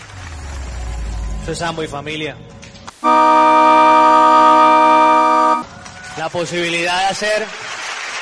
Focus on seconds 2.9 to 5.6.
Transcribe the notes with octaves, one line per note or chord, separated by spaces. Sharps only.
B3 D#4 D6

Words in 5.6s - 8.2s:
La posibilidad de hacer